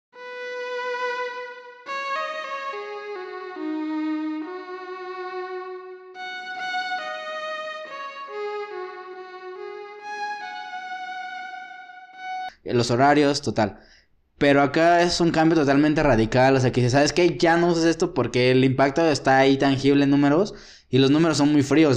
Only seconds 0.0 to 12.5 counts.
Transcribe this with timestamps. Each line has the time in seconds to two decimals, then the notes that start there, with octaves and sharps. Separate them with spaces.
0.16 B4
1.87 C#5
2.16 D#5
2.45 C#5
2.74 G#4
3.16 F#4
3.59 D#4
4.45 F#4
6.17 F#5
6.59 F#5
7.02 D#5
7.88 C#5
8.31 G#4
8.74 F#4
9.16 F#4
9.59 G#4
10.03 G#5
10.45 F#5
12.17 F#5